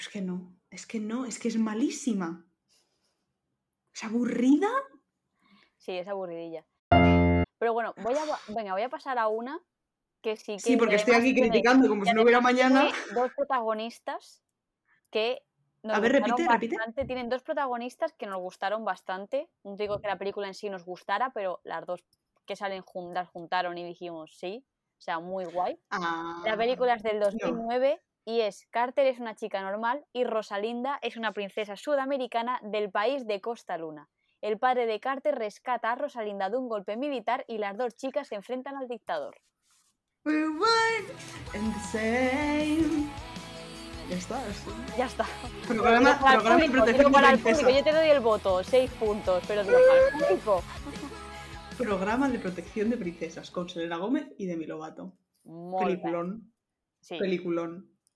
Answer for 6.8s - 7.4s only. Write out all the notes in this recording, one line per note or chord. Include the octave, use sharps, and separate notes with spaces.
F2 F5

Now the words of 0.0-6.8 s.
es que no, es que no, es que es malísima. Es aburrida. Sí, es aburridilla.